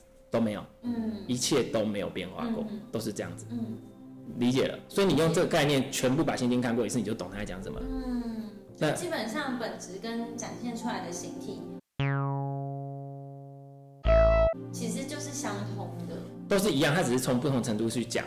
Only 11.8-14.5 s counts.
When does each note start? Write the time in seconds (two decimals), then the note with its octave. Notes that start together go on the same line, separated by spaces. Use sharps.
11.99 C#3
14.05 A1 E5